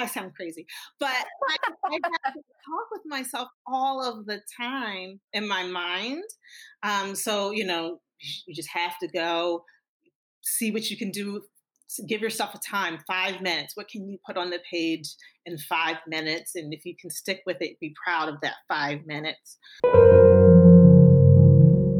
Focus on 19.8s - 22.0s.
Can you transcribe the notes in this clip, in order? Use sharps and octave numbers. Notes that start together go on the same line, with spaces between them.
B4
F#2 A#4 C5
F#2
F#2
F3
F3
C#3
G2
G2
E3
C2
F#3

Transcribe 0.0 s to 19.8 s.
sound crazy, but I, I have to talk with myself all of the time in my mind. Um, so you know, you just have to go see what you can do give yourself a time, five minutes. What can you put on the page in five minutes? And if you can stick with it, be proud of that five minutes.